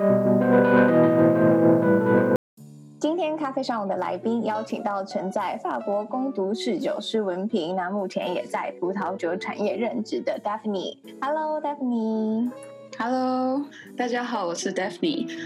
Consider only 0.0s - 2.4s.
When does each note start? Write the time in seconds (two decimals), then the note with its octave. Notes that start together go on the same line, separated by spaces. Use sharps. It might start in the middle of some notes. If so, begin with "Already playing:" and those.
Already playing: G3 D#5
0.09 B2
0.25 B2
0.40 B3 C5
0.53 B4
0.57 G3
0.65 B4
0.73 B2 C5
0.88 E3 D#5
1.03 A2 D#5
1.19 A2 C5
1.35 A3 C5
1.51 E3
1.66 A2
1.82 G3 B4
1.98 B2 A4
2.06 B4
2.14 B2 C5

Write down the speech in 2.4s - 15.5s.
今天咖啡上午的来宾邀请到曾在法国攻读侍酒师文凭，那目前也在葡萄酒产业任职的 Daphne。Hello，Daphne。Hello，大家好，我是 Daphne。